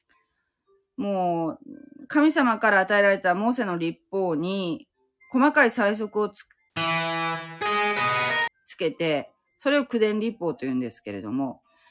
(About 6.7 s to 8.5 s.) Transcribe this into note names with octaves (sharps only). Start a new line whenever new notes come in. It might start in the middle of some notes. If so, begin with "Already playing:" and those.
E3
G#4 D#5
B4 D#5
A#4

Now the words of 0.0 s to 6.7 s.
もう、神様から与えられたモーセの立法に細かい最速をつ